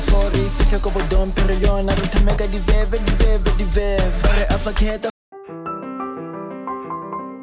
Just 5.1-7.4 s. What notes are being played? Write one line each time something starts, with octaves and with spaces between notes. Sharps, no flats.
G4
E3
G3 E6
C4
G4 D6
E3
G3
C4
G4 C6
E3
C6
G3
C6
C4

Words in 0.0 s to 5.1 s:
Ifore fihle ko bodompi re yona Re thomeka diveve, diveve, diveve Bare a forget, a